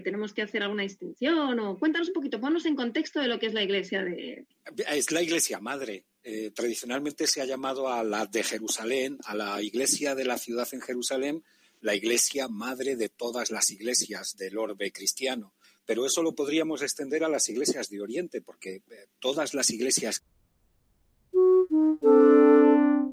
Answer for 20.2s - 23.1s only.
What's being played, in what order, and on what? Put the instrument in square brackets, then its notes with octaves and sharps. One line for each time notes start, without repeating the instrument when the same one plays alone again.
[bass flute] F#4
D#4
[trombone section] C4 D4 [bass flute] A4